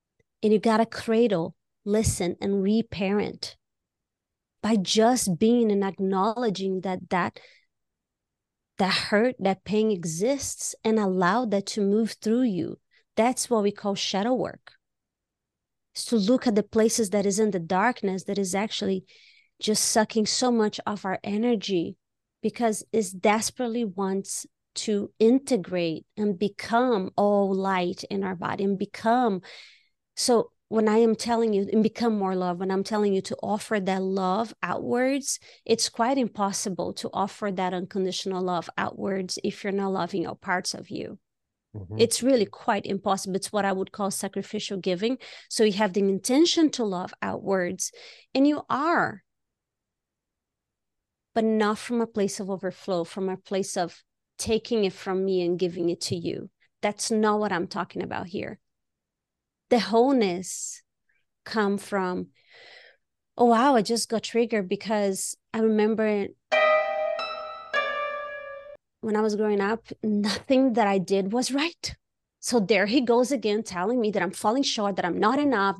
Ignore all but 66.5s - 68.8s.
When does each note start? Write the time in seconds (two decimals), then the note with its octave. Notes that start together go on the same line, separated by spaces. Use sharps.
66.52 D#5 E5 G5 D#6
67.19 E6
67.74 C#5 D5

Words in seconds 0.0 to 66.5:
and you got to cradle, listen, and reparent by just being and acknowledging that that that hurt, that pain exists, and allow that to move through you. That's what we call shadow work. Is to look at the places that is in the darkness that is actually just sucking so much of our energy because it desperately wants to integrate and become all light in our body and become so when I am telling you and become more love, when I'm telling you to offer that love outwards, it's quite impossible to offer that unconditional love outwards if you're not loving all parts of you. Mm-hmm. It's really quite impossible. It's what I would call sacrificial giving. So you have the intention to love outwards, and you are, but not from a place of overflow, from a place of taking it from me and giving it to you. That's not what I'm talking about here the wholeness come from oh wow i just got triggered because i remember